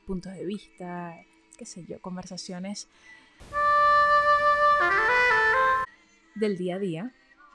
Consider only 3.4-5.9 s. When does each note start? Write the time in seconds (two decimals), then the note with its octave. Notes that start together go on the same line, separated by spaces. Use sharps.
3.54 D5
4.81 F4
4.90 G4
4.99 A4
5.09 B4
5.31 A4
5.54 C5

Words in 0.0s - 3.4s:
puntos de vista, qué sé yo, conversaciones